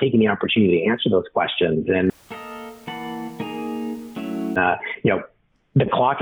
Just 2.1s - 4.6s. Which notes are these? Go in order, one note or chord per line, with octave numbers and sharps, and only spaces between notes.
A#3 A4 A#4 D#5
E3 A#3 F#5 A5 B5
A#3 D#4 G#4 G#5 A#5
F#3 A3 C#4 E4